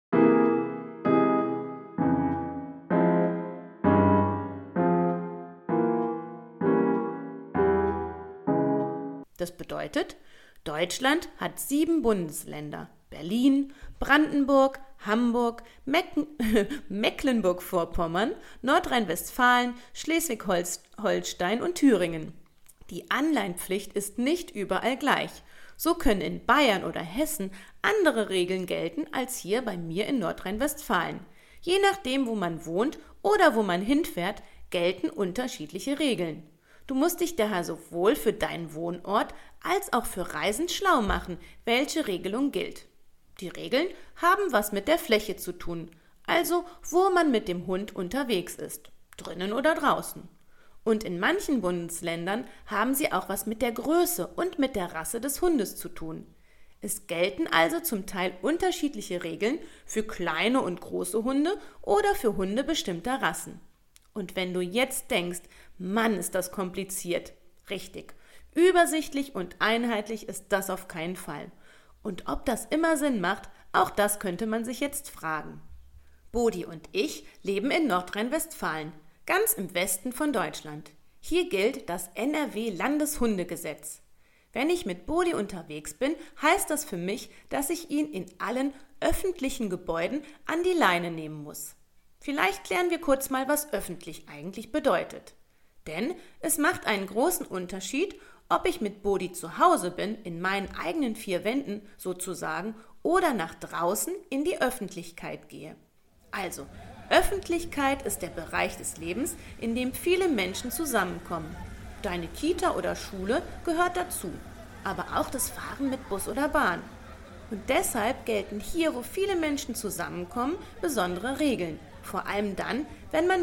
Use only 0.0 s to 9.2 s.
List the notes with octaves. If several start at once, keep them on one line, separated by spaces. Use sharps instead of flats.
C3 E3 A#3 E4 G#4
C3 E3 G#3 E4 G#4
F2 C#3 E3
F3 G#3 C4 E4
G2 E3 G#3 C#4
F3 C4 F4 G#4
E3 A#3 F4
E3 G3 A#3 C#4
E2 E3 G3
C#3 E3 G#3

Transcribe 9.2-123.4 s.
Das bedeutet, Deutschland hat sieben Bundesländer. Berlin, Brandenburg, Hamburg, Mecklenburg-Vorpommern, Nordrhein-Westfalen, Schleswig-Holstein und Thüringen. Die Anleihenpflicht ist nicht überall gleich. So können in Bayern oder Hessen andere Regeln gelten als hier bei mir in Nordrhein-Westfalen. Je nachdem, wo man wohnt oder wo man hinfährt, gelten unterschiedliche Regeln. Du musst dich daher sowohl für deinen Wohnort als auch für Reisen schlau machen, welche Regelung gilt. Die Regeln haben was mit der Fläche zu tun, also wo man mit dem Hund unterwegs ist, drinnen oder draußen. Und in manchen Bundesländern haben sie auch was mit der Größe und mit der Rasse des Hundes zu tun. Es gelten also zum Teil unterschiedliche Regeln für kleine und große Hunde oder für Hunde bestimmter Rassen. Und wenn du jetzt denkst, Mann, ist das kompliziert. Richtig. Übersichtlich und einheitlich ist das auf keinen Fall. Und ob das immer Sinn macht, auch das könnte man sich jetzt fragen. Bodi und ich leben in Nordrhein-Westfalen, ganz im Westen von Deutschland. Hier gilt das NRW-Landeshundegesetz. Wenn ich mit Bodi unterwegs bin, heißt das für mich, dass ich ihn in allen öffentlichen Gebäuden an die Leine nehmen muss. Vielleicht klären wir kurz mal, was öffentlich eigentlich bedeutet. Denn es macht einen großen Unterschied, ob ich mit Bodi zu Hause bin, in meinen eigenen vier Wänden sozusagen, oder nach draußen in die Öffentlichkeit gehe. Also, Öffentlichkeit ist der Bereich des Lebens, in dem viele Menschen zusammenkommen. Deine Kita oder Schule gehört dazu, aber auch das Fahren mit Bus oder Bahn. Und deshalb gelten hier, wo viele Menschen zusammenkommen, besondere Regeln, vor allem dann, wenn man